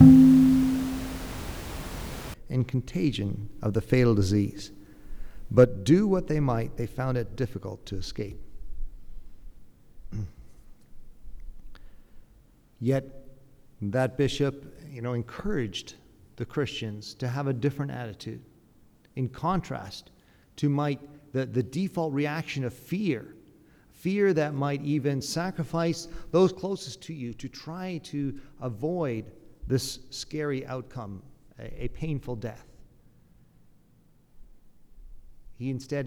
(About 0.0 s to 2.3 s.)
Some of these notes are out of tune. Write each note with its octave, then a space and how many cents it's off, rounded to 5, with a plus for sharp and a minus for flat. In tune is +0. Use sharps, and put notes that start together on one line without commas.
D#3 +40 C4 +0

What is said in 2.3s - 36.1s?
and contagion of the fatal disease. But do what they might, they found it difficult to escape. Yet that bishop, you know, encouraged the Christians to have a different attitude. In contrast to might the, the default reaction of fear, fear that might even sacrifice those closest to you to try to avoid this scary outcome, a, a painful death. He instead